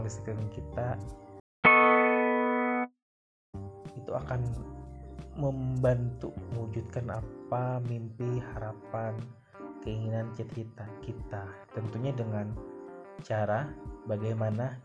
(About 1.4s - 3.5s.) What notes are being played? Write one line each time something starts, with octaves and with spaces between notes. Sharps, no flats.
B3 A4 D#5 C#6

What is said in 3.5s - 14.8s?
itu akan membantu mewujudkan apa mimpi, harapan, keinginan cita-cita kita. Tentunya dengan cara bagaimana